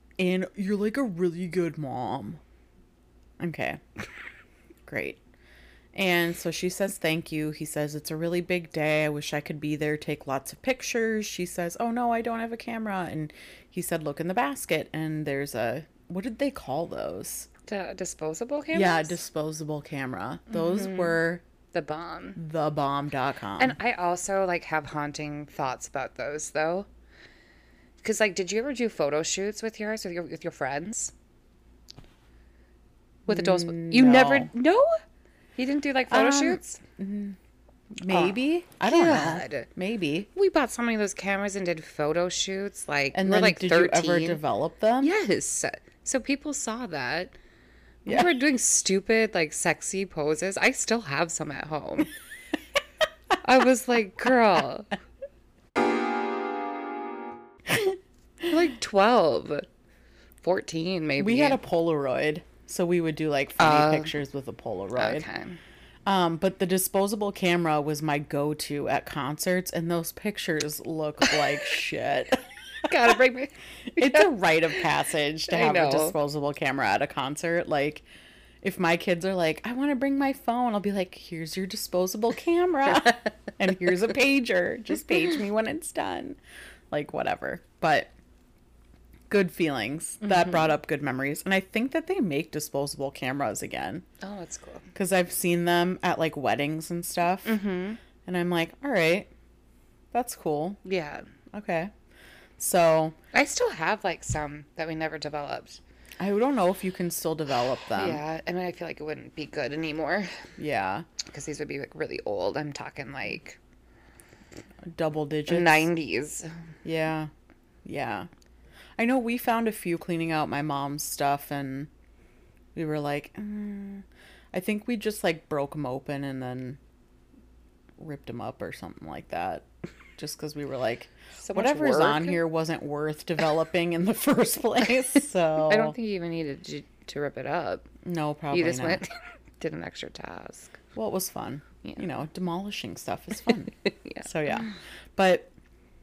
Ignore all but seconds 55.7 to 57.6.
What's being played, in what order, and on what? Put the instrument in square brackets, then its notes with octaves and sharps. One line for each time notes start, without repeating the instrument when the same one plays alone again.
[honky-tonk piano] A#3 B3 D4 F4 G4 G#4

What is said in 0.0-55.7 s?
and you're like a really good mom. Okay. Great. And so she says thank you. He says it's a really big day. I wish I could be there, take lots of pictures. She says, "Oh no, I don't have a camera." And he said, "Look in the basket." And there's a what did they call those? The disposable cameras? Yeah, disposable camera. Those mm-hmm. were the bomb. thebomb.com. And I also like have haunting thoughts about those though. Cause like, did you ever do photo shoots with yours with your with your friends? With the dolls? Mm, you never? no. No. You didn't do like photo Um, shoots? Mm, maybe oh, I don't know. God. Maybe. We bought so many of those cameras and did photo shoots. Like, And then like did thirteen. you ever develop them? Yes. So people saw that. Yeah. We were doing stupid, like sexy poses. I still have some at home. I was like, girl.